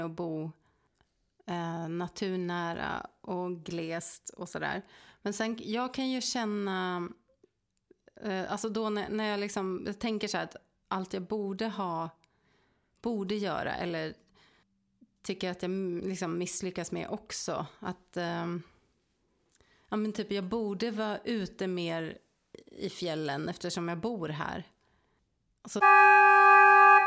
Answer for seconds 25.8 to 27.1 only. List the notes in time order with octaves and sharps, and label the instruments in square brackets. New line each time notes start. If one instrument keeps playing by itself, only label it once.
[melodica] G4 G#5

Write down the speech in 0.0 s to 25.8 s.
att bo uh, naturnära och glest och sådär. Men sen, jag kan ju känna, uh, alltså då när, när jag liksom jag tänker så här att allt jag borde ha, borde göra eller tycker att jag mm, liksom misslyckas med också. Att, ehm, ja men typ jag borde vara ute mer i fjällen eftersom jag bor här. Så